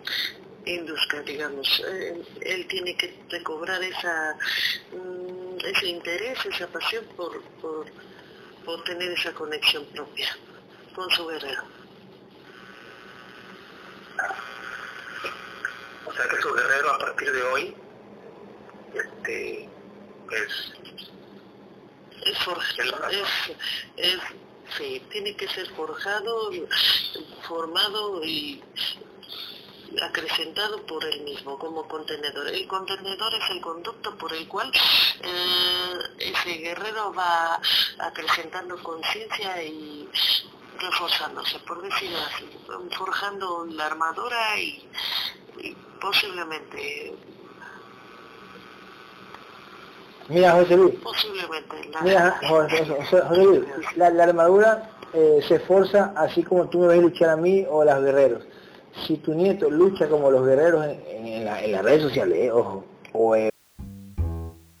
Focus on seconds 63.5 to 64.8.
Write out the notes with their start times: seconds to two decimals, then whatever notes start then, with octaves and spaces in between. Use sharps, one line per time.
63.79 G2
64.18 E2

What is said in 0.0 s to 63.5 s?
induzca, digamos, eh, él tiene que recobrar esa, mm, ese interés, esa pasión por, por, por tener esa conexión propia con su guerrero. O sea que su guerrero a partir de hoy este, es... Es forjado, es, es, sí, tiene que ser forjado, formado y acrecentado por él mismo como contenedor. El contenedor es el conducto por el cual eh, ese guerrero va acrecentando conciencia y reforzándose, por decirlo así, forjando la armadura y posiblemente Mira, José Luis. Posiblemente. La, Mira, José, Luis, la, armadura eh, se esforza así como tú me ves luchar a mí o a los guerreros. si tu nieto lucha como los guerreros en, las redes sociales, eh, ojo, o, eh,